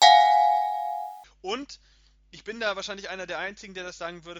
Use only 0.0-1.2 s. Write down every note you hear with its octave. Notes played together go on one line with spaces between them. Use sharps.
F5 F#5 G#5